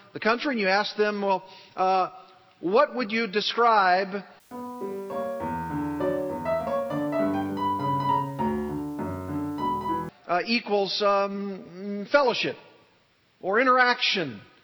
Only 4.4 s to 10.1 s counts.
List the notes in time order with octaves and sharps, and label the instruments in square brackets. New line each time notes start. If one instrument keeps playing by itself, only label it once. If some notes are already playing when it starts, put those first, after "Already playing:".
[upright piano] B3
G3
A#3 C#5
E2
D3
F#3 D5
E2
E5
A#3
C#5
D3 D5
E5
G2
G5
G2
B5
C#3 B5
B5
C#3 A#5
D2 A#5
D3
F#2
D3
E1 B5
B5
E3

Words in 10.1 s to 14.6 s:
uh, equals um, fellowship or interaction